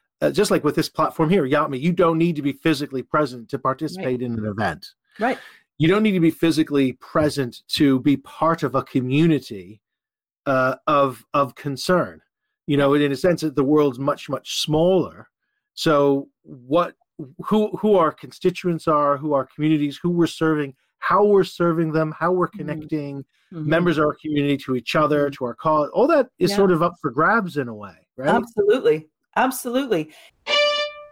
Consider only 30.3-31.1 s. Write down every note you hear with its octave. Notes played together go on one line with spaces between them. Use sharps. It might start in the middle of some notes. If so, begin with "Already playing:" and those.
D5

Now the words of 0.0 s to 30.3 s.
uh, just like with this platform here Yatme, you don't need to be physically present to participate in an event. Right you don't need to be physically present to be part of a community uh, of of concern. You know, in a sense that the world's much much smaller. So what who who our constituents are, who our communities, who we're serving, how we're serving them, how we're connecting Mhm. members of our community to each other, to our cause, all that is Yeah. sort of up for grabs in a way, right? Absolutely. Absolutely.